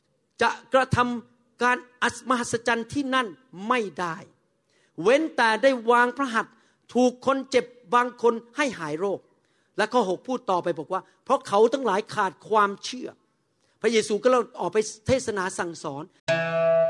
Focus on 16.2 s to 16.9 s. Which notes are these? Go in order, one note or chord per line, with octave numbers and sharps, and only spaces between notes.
E3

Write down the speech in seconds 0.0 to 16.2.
จะกระทำการอัศมหัศจรรย์ที่นั่นไม่ได้เว้นแต่ได้วางพระหัตถ์ถูกคนเจ็บบางคนให้หายโรคและข้อหกพูดต่อไปบอกว่า เพราะเขาทั้งหลายขาดความเชื่อระเยซูก็เราออกไปเทศนาสั่งสอน